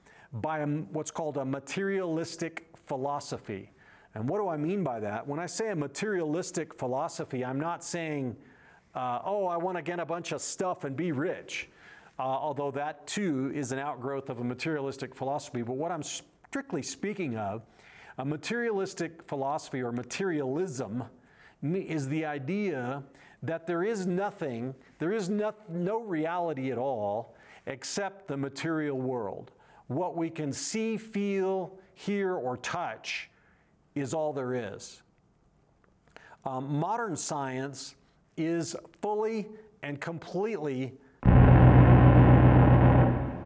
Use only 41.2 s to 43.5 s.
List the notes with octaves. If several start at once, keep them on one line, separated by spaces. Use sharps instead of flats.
F1 B1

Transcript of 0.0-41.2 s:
by a, what's called a materialistic philosophy. And what do I mean by that? When I say a materialistic philosophy, I'm not saying, uh, oh, I want to get a bunch of stuff and be rich, uh, although that too is an outgrowth of a materialistic philosophy. But what I'm strictly speaking of A materialistic philosophy or materialism is the idea that there is nothing, there is no, no reality at all except the material world. What we can see, feel, hear, or touch is all there is. Um, modern science is fully and completely,